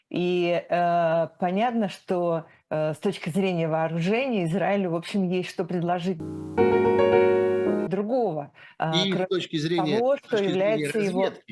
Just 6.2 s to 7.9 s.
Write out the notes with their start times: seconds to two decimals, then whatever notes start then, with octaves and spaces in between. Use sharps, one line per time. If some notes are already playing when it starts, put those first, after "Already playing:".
Already playing: F#2 D#3 G#3
6.58 G#2 F3 A#3 C#4 F#4 A#4
6.71 F#4 A#4
6.85 F#4 A#4
6.99 A#4 C#5
7.12 F#4 A#4
7.66 F3 G#3 D#4